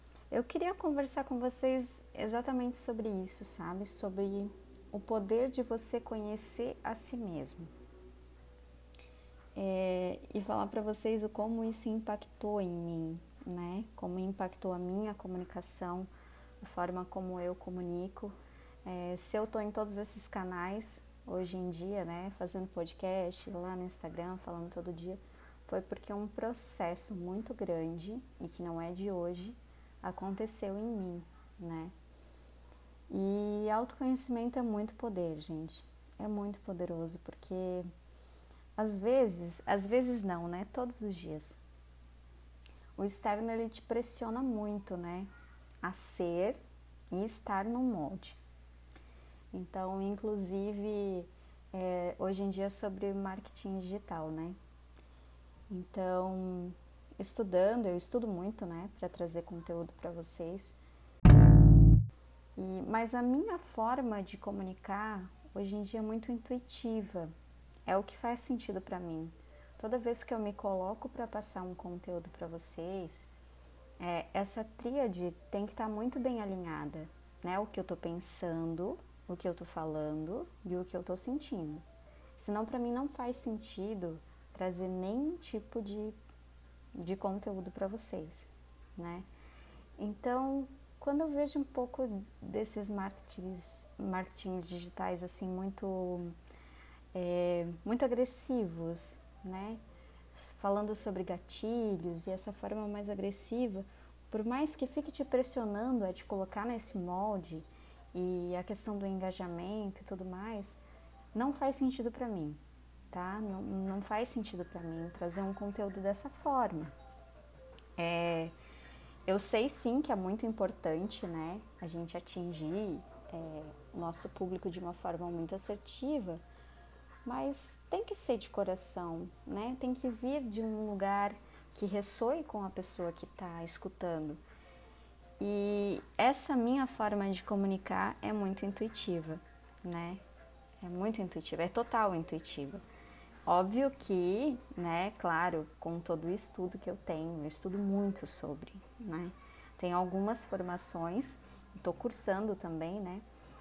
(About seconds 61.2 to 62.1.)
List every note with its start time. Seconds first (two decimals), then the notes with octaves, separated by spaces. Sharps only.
61.25 A1 D3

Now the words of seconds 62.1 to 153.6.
E, mas a minha forma de comunicar hoje em dia é muito intuitiva. É o que faz sentido para mim. Toda vez que eu me coloco para passar um conteúdo para vocês, é, essa tríade tem que estar tá muito bem alinhada, né? O que eu estou pensando, o que eu estou falando e o que eu estou sentindo. Senão, para mim, não faz sentido trazer nenhum tipo de de conteúdo para vocês, né? Então, quando eu vejo um pouco desses marketings, marketings digitais assim muito é, muito agressivos, né? Falando sobre gatilhos e essa forma mais agressiva, por mais que fique te pressionando a te colocar nesse molde e a questão do engajamento e tudo mais, não faz sentido para mim tá? Não, não faz sentido para mim trazer um conteúdo dessa forma. É, eu sei sim que é muito importante, né, a gente atingir é, nosso público de uma forma muito assertiva, mas tem que ser de coração, né? Tem que vir de um lugar que ressoe com a pessoa que está escutando. E essa minha forma de comunicar é muito intuitiva, né? É muito intuitiva, é total intuitiva. Óbvio que, né, claro, com todo o estudo que eu tenho, eu estudo muito sobre, né? Tenho algumas formações, estou cursando também, né?